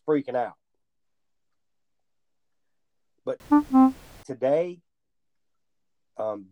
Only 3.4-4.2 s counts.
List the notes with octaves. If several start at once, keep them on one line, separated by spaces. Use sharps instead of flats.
D4
C4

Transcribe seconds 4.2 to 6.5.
today, um,